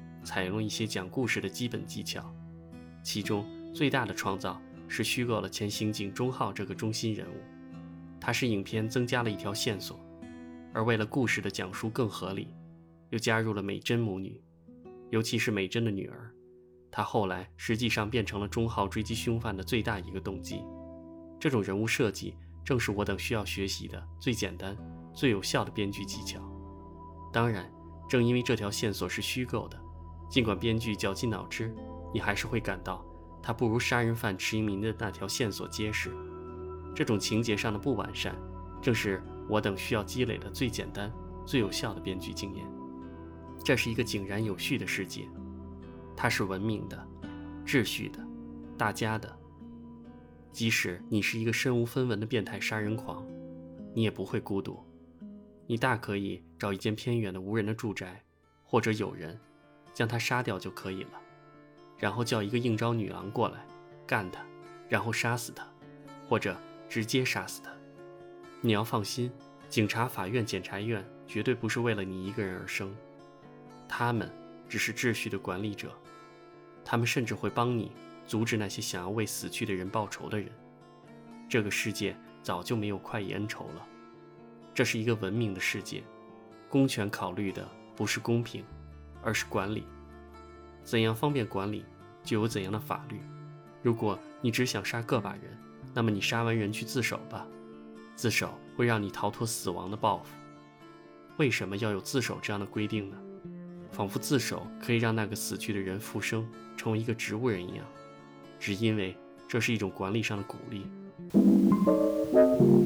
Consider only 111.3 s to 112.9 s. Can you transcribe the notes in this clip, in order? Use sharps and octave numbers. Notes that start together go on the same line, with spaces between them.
G3 G#3 A#3 B3 C#4 E4
F#3 G#3 C6
D#4 A4 C#5 D5
C4 F#4 A4 D#5
C#3 G3 A#3 F4 G4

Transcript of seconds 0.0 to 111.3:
采用了一些讲故事的基本技巧，其中最大的创造是虚构了前刑警钟浩这个中心人物，他使影片增加了一条线索，而为了故事的讲述更合理，又加入了美珍母女，尤其是美珍的女儿。她后来实际上变成了钟浩追击凶犯的最大一个动机，这种人物设计正是我等需要学习的最简单、最有效的编剧技巧。当然，正因为这条线索是虚构的，尽管编剧绞尽脑汁，你还是会感到它不如杀人犯池英明的那条线索结实。这种情节上的不完善，正是我等需要积累的最简单、最有效的编剧经验。这是一个井然有序的世界。它是文明的、秩序的、大家的。即使你是一个身无分文的变态杀人狂，你也不会孤独。你大可以找一间偏远的无人的住宅，或者有人，将他杀掉就可以了。然后叫一个应招女郎过来干他，然后杀死他，或者直接杀死他。你要放心，警察、法院、检察院绝对不是为了你一个人而生，他们。只是秩序的管理者，他们甚至会帮你阻止那些想要为死去的人报仇的人。这个世界早就没有快意恩仇了，这是一个文明的世界。公权考虑的不是公平，而是管理。怎样方便管理，就有怎样的法律。如果你只想杀个把人，那么你杀完人去自首吧，自首会让你逃脱死亡的报复。为什么要有自首这样的规定呢？仿佛自首可以让那个死去的人复生，成为一个植物人一样，只因为这是一种管理上的鼓励。